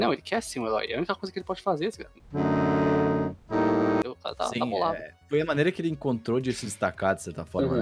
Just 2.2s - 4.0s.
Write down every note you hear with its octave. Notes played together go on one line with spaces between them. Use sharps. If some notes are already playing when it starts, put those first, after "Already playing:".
F#2 D3 A3 D#4
A2 G3 A#3 D#4